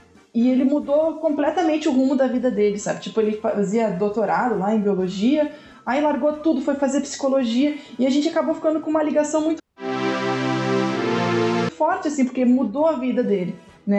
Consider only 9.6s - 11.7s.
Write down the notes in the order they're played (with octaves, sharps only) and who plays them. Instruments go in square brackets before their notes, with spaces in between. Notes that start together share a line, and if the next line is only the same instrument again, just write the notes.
[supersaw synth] C3 G3 C4 E4 G4
A#2 F3 A#3 F4 A4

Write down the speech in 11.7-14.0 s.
forte, assim, porque mudou a vida dele, né?